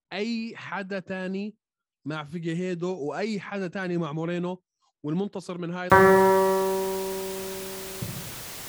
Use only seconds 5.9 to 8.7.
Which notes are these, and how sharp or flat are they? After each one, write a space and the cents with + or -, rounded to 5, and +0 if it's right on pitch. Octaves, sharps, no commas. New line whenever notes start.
G3 -45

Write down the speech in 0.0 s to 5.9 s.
أي حدا تاني مع فيجيهيدو وأي حدا تاني مع مورينو والمنتصر من هاي